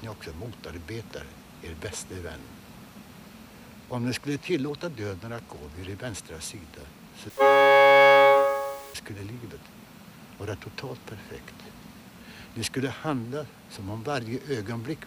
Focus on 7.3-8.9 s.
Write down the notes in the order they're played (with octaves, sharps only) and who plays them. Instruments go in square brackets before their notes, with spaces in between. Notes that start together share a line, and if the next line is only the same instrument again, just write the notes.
[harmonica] G#4 C#5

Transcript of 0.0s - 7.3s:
ni också motarbetar er bästa vän. Om ni skulle tillåta döden att gå vid er vänstra sida så